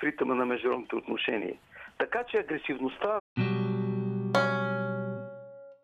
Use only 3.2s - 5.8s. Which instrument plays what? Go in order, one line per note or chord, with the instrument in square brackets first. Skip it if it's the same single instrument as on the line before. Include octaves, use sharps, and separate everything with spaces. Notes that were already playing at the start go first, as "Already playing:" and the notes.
[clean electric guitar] B2 F#3 G3
[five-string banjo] C#4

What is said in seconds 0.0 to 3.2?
ритъма на международните отношения. Така че агресивността